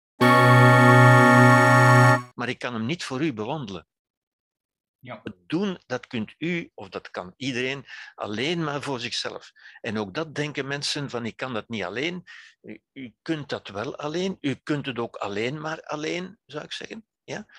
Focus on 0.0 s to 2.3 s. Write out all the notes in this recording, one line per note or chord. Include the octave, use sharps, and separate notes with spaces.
B2 C#4 D#5 A5 C#6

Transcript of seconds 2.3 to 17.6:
Maar ik kan hem niet voor u bewandelen. Ja. Het doen, dat kunt u, of dat kan iedereen, alleen maar voor zichzelf. En ook dat denken mensen van, ik kan dat niet alleen. U, u kunt dat wel alleen. U kunt het ook alleen maar alleen, zou ik zeggen. Ja?